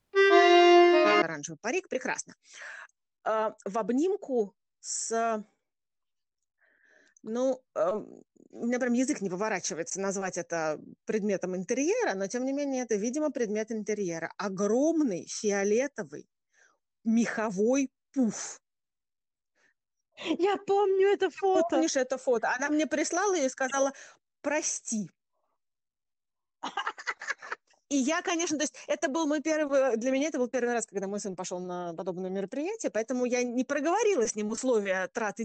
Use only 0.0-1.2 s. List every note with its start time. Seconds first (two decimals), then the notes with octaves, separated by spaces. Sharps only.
0.16 G4
0.31 F4
0.94 D#4
1.05 G#3 F4